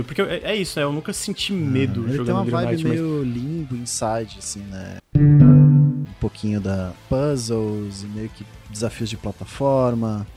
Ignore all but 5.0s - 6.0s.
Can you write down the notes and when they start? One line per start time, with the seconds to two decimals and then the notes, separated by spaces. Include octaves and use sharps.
5.15 D3
5.40 D3 B3